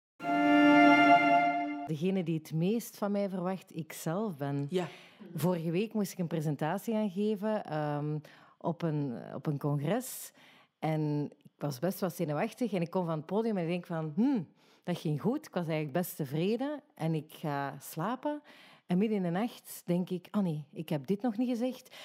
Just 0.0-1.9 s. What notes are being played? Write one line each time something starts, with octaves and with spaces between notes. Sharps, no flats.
D4 F5